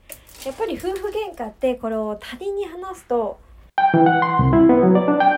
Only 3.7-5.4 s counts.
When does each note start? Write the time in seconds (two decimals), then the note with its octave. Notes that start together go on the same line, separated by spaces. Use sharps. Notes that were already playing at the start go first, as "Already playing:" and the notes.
3.78 G5
3.94 E3
4.06 F#5
4.22 C6
4.39 C2
4.53 E4
4.69 B3
4.83 F#3
4.95 D5
5.08 D4
5.20 G5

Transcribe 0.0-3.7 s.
やっぱり夫婦喧嘩ってこれを他人に話すと